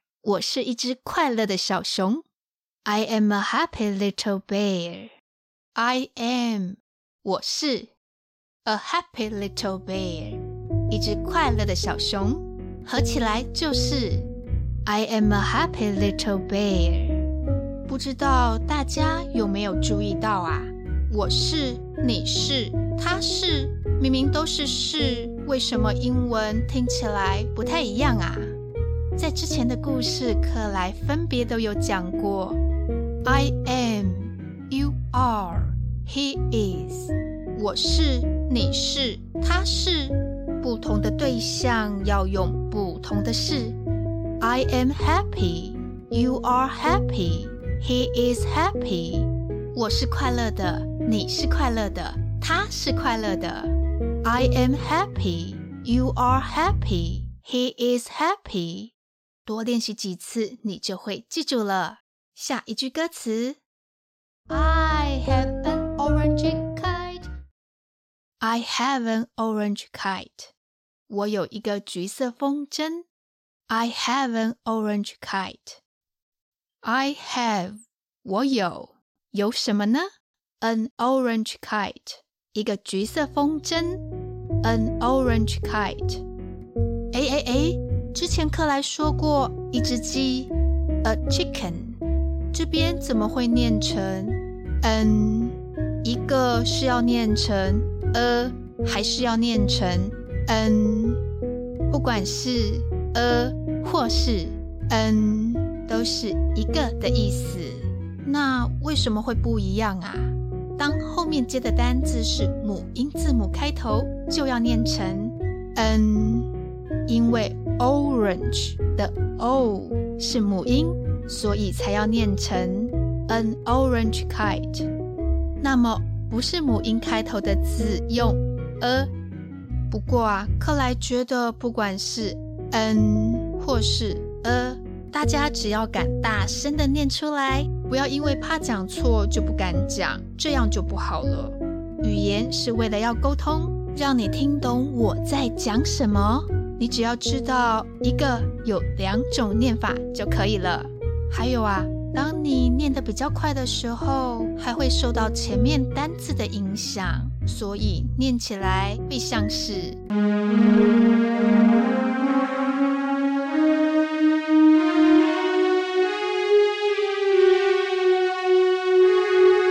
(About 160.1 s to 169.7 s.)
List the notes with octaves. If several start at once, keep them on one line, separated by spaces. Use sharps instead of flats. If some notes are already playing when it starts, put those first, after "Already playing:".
Already playing: G#3
A#3
G#3
C4
C#4
D#4
D#4
F4
F#4
G#4
G4
F#4
G#4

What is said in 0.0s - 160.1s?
我是一只快乐的小熊。I am a happy little bear。I am，我是 a happy little bear，一只快乐的小熊。合起来就是 I am a happy little bear。不知道大家有没有注意到啊？我是，你是，他是，明明都是是，为什么英文听起来不太一样啊？在之前的故事，克莱分别都有讲过：I am, you are, he is。我是，你是，他是，不同的对象要用不同的是。I am happy, you are happy, he is happy。我是快乐的。你是快乐的，他是快乐的。I am happy, you are happy, he is happy。多练习几次，你就会记住了。下一句歌词：I have an orange kite. I have an orange kite. 我有一个橘色风筝。I have an orange kite. I have，我有，有什么呢？An orange kite，一个橘色风筝。An orange kite。哎哎哎，之前克莱说过一只鸡，a chicken，这边怎么会念成 an？一个是要念成 a，还是要念成 n？不管是 a 或是 n，都是一个的意思。那为什么会不一样啊？当后面接的单字是母音字母开头，就要念成 n，因为 orange 的 o 是母音，所以才要念成 an orange kite。那么不是母音开头的字用 a。不过啊，克莱觉得不管是 n 或是 a，大家只要敢大声的念出来。不要因为怕讲错就不敢讲，这样就不好了。语言是为了要沟通，让你听懂我在讲什么。你只要知道一个有两种念法就可以了。还有啊，当你念得比较快的时候，还会受到前面单字的影响，所以念起来会像是